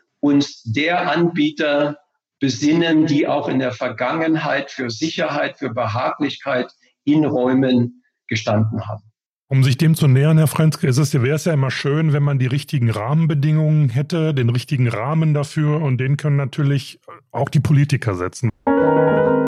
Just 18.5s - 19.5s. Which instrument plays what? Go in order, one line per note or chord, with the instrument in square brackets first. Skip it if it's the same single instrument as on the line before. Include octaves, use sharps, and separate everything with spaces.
[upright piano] C#4 A#4
D#3 B4
A#4
D#3 B4
G#3 A#4
B4
C4 A#4